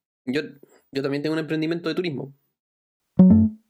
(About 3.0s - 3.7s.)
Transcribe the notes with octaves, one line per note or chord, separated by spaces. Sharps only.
F#3
F#2 A3